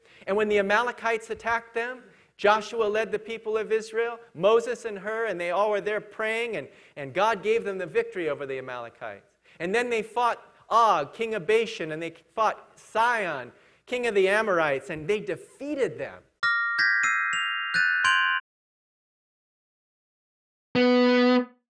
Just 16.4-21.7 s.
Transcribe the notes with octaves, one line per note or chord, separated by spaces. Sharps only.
D6 F6 A#6
G6 G#6 A#6 B6
E6 C7 D#7
F7
F#6 G6 A6 D#7
C6 G6 G#6 D7 F7 F#7
B3